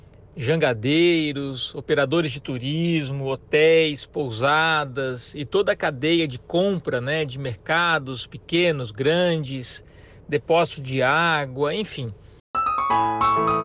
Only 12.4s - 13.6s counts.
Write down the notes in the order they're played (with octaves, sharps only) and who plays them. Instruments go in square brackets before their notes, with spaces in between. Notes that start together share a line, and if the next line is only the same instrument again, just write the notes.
[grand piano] E6
D#6
C#6
A2 G#5 B5
C#6 E6
E3 A3
D#6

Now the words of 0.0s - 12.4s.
jangadeiros, operadores de turismo, hotéis, pousadas e toda a cadeia de compra né, de mercados pequenos, grandes, depósito de água, enfim.